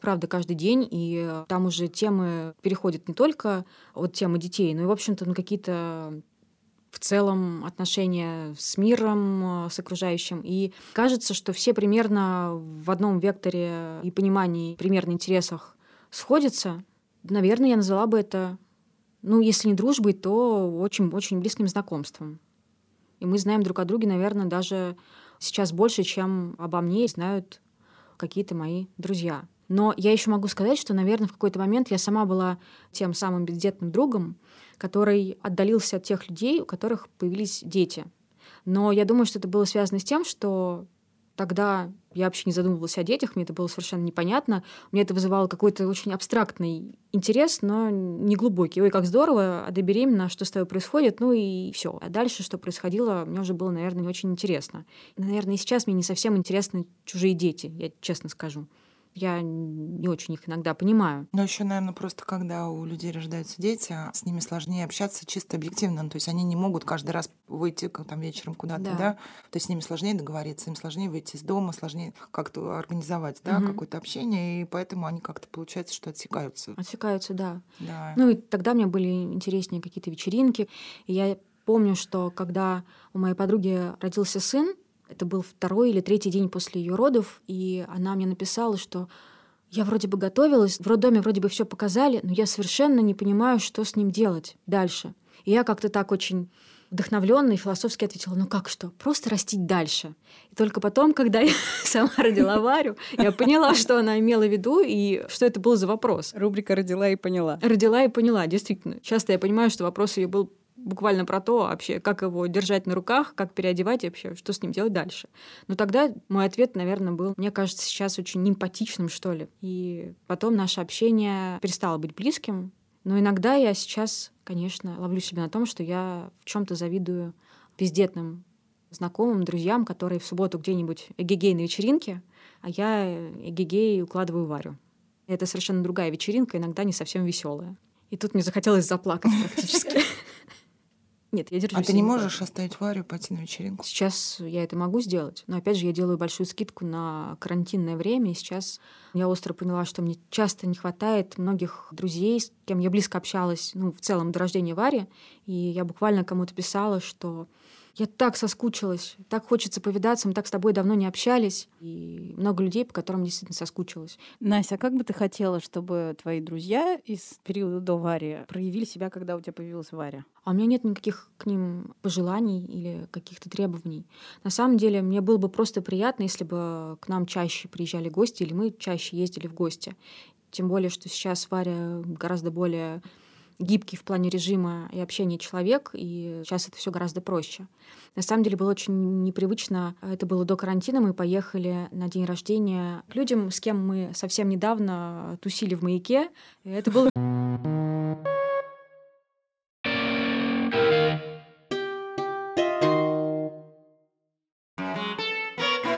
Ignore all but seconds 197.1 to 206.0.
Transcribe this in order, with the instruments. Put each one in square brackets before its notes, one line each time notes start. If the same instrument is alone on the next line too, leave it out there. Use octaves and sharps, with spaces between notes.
[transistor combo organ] B2
D#3
C#5
[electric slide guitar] A#3 C#4 D5
[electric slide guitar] A2 E4 G4 [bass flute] A#4
[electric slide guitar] D#3 F5
[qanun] G4 G5
G4
F4 D#5 E5
D#3 F#4 C6
[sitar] F#2
F#3 G#3
A4
B3 A#4 C#5
B2 A#3 E4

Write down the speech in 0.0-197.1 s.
правда, каждый день, и там уже темы переходят не только от темы детей, но и, в общем-то, на какие-то в целом отношения с миром, э, с окружающим. И кажется, что все примерно в одном векторе и понимании, примерно интересах сходятся. Наверное, я назвала бы это, ну, если не дружбой, то очень-очень близким знакомством. И мы знаем друг о друге, наверное, даже сейчас больше, чем обо мне знают какие-то мои друзья. Но я еще могу сказать, что, наверное, в какой-то момент я сама была тем самым бездетным другом, который отдалился от тех людей, у которых появились дети. Но я думаю, что это было связано с тем, что тогда я вообще не задумывалась о детях, мне это было совершенно непонятно. Мне это вызывало какой-то очень абстрактный интерес, но не глубокий. Ой, как здорово, а ты беременна, а что с тобой происходит, ну и все. А дальше, что происходило, мне уже было, наверное, не очень интересно. Наверное, и сейчас мне не совсем интересны чужие дети, я честно скажу я не очень их иногда понимаю. Но еще, наверное, просто когда у людей рождаются дети, с ними сложнее общаться чисто объективно. Ну, то есть они не могут каждый раз выйти там вечером куда-то, да. да? То есть с ними сложнее договориться, им сложнее выйти из дома, сложнее как-то организовать, да, угу. какое-то общение, и поэтому они как-то получается, что отсекаются. Отсекаются, да. да. Ну и тогда мне были интереснее какие-то вечеринки, и я помню, что когда у моей подруги родился сын, это был второй или третий день после ее родов, и она мне написала, что я вроде бы готовилась, в роддоме вроде бы все показали, но я совершенно не понимаю, что с ним делать дальше. И я как-то так очень вдохновленно и философски ответила, ну как что, просто растить дальше. И только потом, когда я сама родила Варю, я поняла, что она имела в виду и что это был за вопрос. Рубрика «Родила и поняла». Родила и поняла, действительно. Часто я понимаю, что вопрос ее был буквально про то вообще, как его держать на руках, как переодевать и вообще, что с ним делать дальше. Но тогда мой ответ, наверное, был, мне кажется, сейчас очень эмпатичным, что ли. И потом наше общение перестало быть близким. Но иногда я сейчас, конечно, ловлю себя на том, что я в чем-то завидую бездетным знакомым, друзьям, которые в субботу где-нибудь эгегей на вечеринке, а я эгегей укладываю Варю. Это совершенно другая вечеринка, иногда не совсем веселая. И тут мне захотелось заплакать практически. Нет, я держусь. А ты не можешь оставить Варю пойти на вечеринку? Сейчас я это могу сделать. Но опять же, я делаю большую скидку на карантинное время. И сейчас я остро поняла, что мне часто не хватает многих друзей, с кем я близко общалась, ну, в целом до рождения Вари. И я буквально кому-то писала, что Я так соскучилась, так хочется повидаться, мы так с тобой давно не общались. И много людей, по которым действительно соскучилась. Настя, а как бы ты хотела, чтобы твои друзья из периода до Вари проявили себя, когда у тебя появилась Варя? А у меня нет никаких к ним пожеланий или каких-то требований. На самом деле, мне было бы просто приятно, если бы к нам чаще приезжали гости, или мы чаще ездили в гости. Тем более, что сейчас Варя гораздо более гибкий в плане режима и общения человек, и сейчас это все гораздо проще. На самом деле было очень непривычно. Это было до карантина. Мы поехали на день рождения к людям, с кем мы совсем недавно тусили в маяке. Это был,